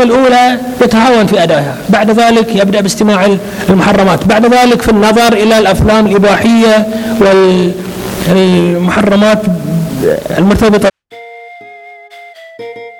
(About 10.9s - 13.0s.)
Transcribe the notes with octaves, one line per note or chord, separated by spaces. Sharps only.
A#4 F5
G#4
F5
E5
A#4 F5
A#4